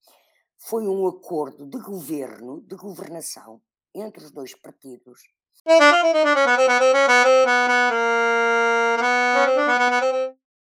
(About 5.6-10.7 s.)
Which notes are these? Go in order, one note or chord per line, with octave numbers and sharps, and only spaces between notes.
E4
D4
F4
E4
D#4
D4
C#4
B3
C4
B3
C4
C#4
B3
C4
B3
B3
A#3
A#3
B3
C#4
C4
D4
B3
B3
B3
C4
C4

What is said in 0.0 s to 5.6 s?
Foi um acordo de governo, de governação, entre os dois partidos,